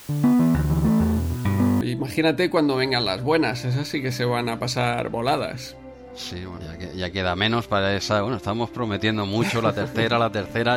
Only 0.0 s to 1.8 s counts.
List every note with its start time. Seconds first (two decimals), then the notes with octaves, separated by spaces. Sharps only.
0.09 D3
0.24 B3
0.39 E3
0.54 D2
0.70 E3
0.84 A3
1.00 E2
1.15 B2
1.30 B2
1.45 G2
1.60 B3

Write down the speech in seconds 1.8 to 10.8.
Imagínate cuando vengan las buenas, esas sí que se van a pasar voladas. Sí, bueno, ya, queda menos para esa. Bueno, estamos prometiendo mucho la tercera, la tercera.